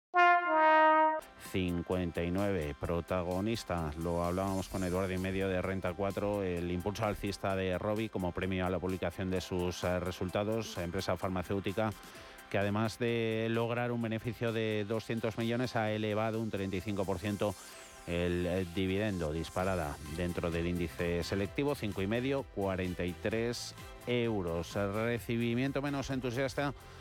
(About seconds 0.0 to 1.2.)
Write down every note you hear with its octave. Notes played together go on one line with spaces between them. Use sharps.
F4
D#4